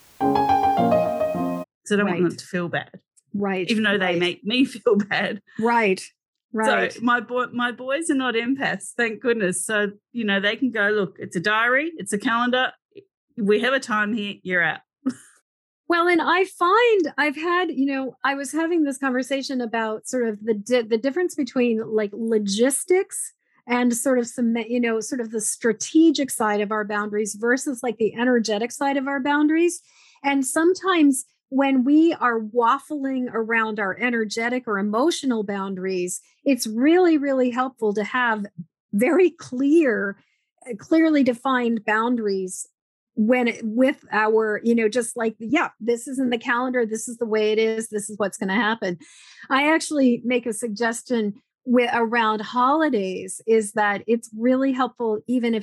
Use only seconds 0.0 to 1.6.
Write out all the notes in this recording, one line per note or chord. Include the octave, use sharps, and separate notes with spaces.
C#3 G#3 C#4 G5
G#5
G5
G5
A#2 F3 A#3 C#4 F5
D#5
D#5
D#5
F3 C4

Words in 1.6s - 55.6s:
So I don't want them to feel bad right. even though they make me feel bad. Right. Right. So my boy, my boys are not empaths, thank goodness. So you know they can go look. It's a diary. It's a calendar. We have a time here. You're out. Well, and I find I've had, you know, I was having this conversation about sort of the di- the difference between like logistics and sort of some, you know, sort of the strategic side of our boundaries versus like the energetic side of our boundaries. And sometimes when we are waffling around our energetic or emotional boundaries, it's really, really helpful to have very clear, uh, clearly defined boundaries when it, with our you know just like yeah this is in the calendar this is the way it is this is what's going to happen. I actually make a suggestion with around holidays is that it's really helpful even if